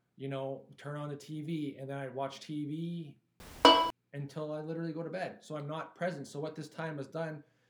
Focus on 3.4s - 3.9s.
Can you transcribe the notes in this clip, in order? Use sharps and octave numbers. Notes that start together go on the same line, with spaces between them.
E4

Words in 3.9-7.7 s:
until I literally go to bed. So I'm not present. So what this time has done